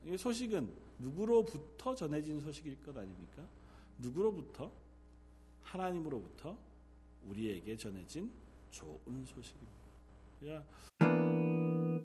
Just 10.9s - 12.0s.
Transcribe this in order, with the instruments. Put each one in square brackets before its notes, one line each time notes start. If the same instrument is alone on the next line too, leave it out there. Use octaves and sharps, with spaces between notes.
[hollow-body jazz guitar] E3 A#3 B3 D4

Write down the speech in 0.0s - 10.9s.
이 소식은 누구로부터 전해진 소식일 것 아닙니까? 누구로부터? 하나님으로부터 우리에게 전해진 좋은 소식입니다.